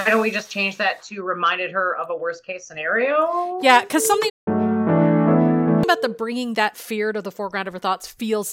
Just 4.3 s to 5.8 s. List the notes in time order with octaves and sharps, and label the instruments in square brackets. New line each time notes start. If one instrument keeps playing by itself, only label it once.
[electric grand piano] G#2 F#3 A3
E3 A3 D4
E3 B3 E4 A4 C#5
E3 A3 D4